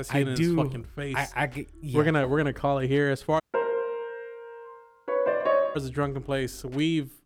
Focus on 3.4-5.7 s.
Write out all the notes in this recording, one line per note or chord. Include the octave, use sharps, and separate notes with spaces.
A#4 C5
B4 C#5
C5 D5
C#5 D#5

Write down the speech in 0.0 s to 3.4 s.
see I it in do. his fucking face. I, I get, yeah. We're gonna we're gonna call it here. As far